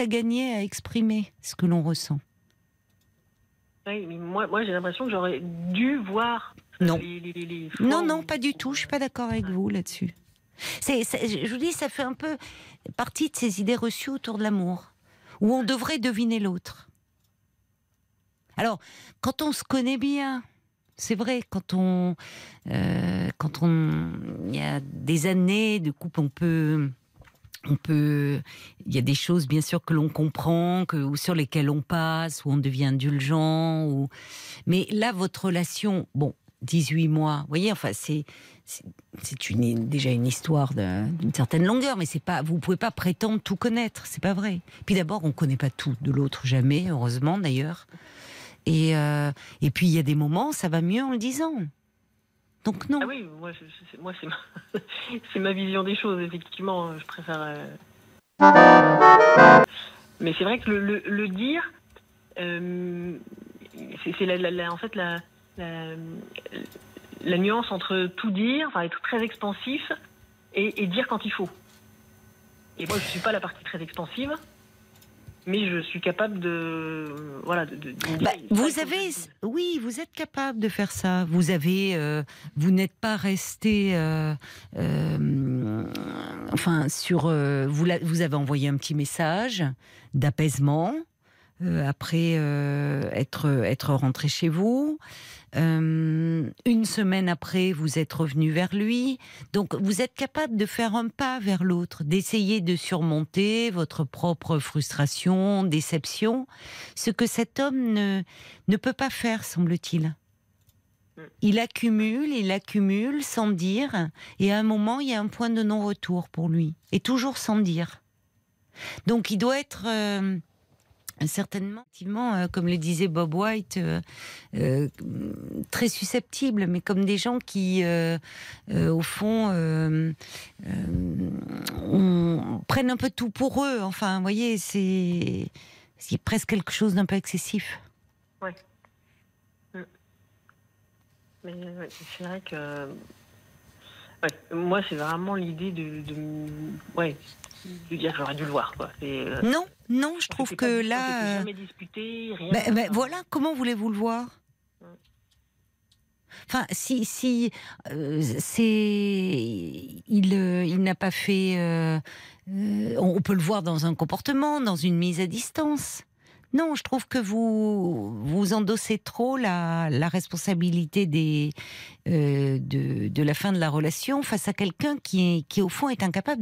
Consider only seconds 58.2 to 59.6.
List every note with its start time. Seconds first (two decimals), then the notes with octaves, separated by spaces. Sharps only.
58.41 G3 D4
58.55 F3 B3 D#4 D5
58.80 D#3
59.00 F#4 A4
59.19 A#4 D#5
59.37 D3 F3 A3 B3 B4 C5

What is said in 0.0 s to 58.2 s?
gagner à exprimer ce que l'on ressent. Oui, mais moi, moi j'ai l'impression que j'aurais dû voir. Non. les- les- les- les Non, non, pas du tout. Je suis pas d'accord avec vous là-dessus. C'est- je vous dis, ça fait un peu partie de ces idées reçues autour de l'amour, où on devrait deviner l'autre. Alors, quand on se connaît bien, c'est vrai, quand on, euh, quand on, il y a des années de couple, on peut, on peut, il y a des choses bien sûr que l'on comprend, que ou sur lesquelles on passe, où on devient indulgent, ou, mais là, votre relation, bon, 18 mois, vous voyez, enfin, c'est, c'est une, déjà une histoire d'un- d'une certaine longueur, mais c'est pas, vous pouvez pas prétendre tout connaître, c'est pas vrai. Puis d'abord, on connaît pas tout de l'autre, jamais, heureusement d'ailleurs. Et, euh, et puis il y a des moments, ça va mieux en le disant. Donc non. Ah oui, moi, c'est- ma, ma vision des choses, effectivement. Je préfère. euh,